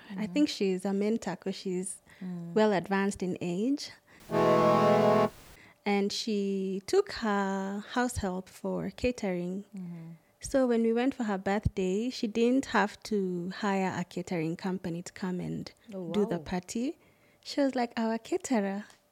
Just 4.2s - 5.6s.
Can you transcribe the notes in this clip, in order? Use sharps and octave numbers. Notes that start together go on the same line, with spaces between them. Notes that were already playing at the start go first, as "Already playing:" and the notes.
B2 E3 G#3 A3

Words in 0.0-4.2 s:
I think she's a mentor because she's Mm. well advanced in age.